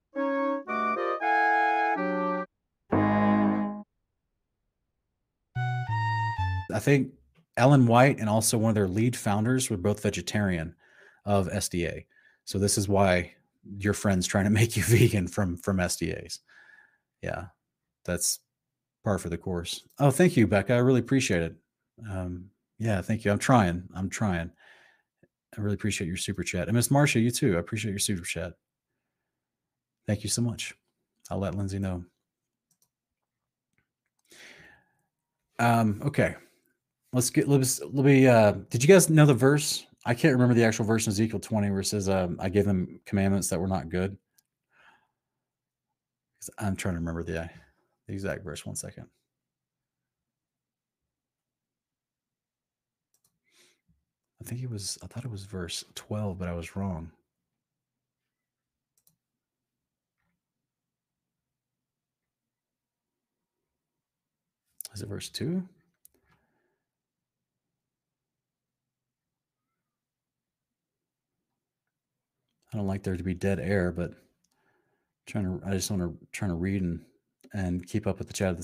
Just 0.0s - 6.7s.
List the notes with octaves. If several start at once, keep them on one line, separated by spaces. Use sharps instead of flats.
C#4 D#4 C#5
G2 A3 F#4 D#5 F#5 D6
F4 G4 A#4 C5 D5 D#5
E4 A4 F5 F#5 G#5
F#3 D4 G4
G#1 G#3
B2 F#5
A2 A#5
F#2 A5